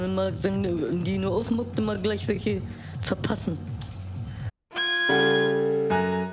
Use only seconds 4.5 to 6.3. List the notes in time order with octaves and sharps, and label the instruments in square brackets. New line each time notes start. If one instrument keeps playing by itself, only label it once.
[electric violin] F4 G#6
[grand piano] C#3 G3 F#5 [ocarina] A4
[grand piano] F#2 G#5 F#6 [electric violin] A#5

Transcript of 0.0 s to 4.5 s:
Immer, wenn die nur aufmuckt, immer gleich welche verpassen.